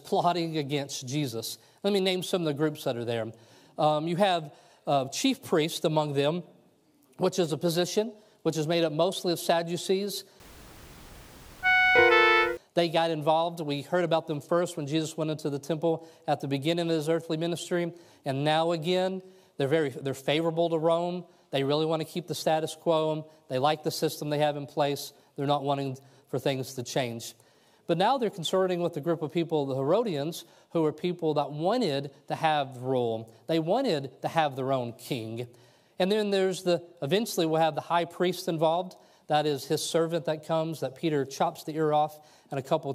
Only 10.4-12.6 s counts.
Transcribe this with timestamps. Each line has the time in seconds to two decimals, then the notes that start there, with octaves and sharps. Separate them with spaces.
11.64 F#5
11.95 F4 A#4 B4
12.11 A4